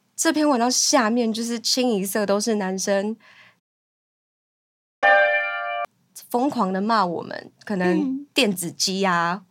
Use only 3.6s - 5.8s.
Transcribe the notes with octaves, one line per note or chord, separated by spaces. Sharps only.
D5 F5 G5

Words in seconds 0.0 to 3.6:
这篇文章下面就是清一色都是男生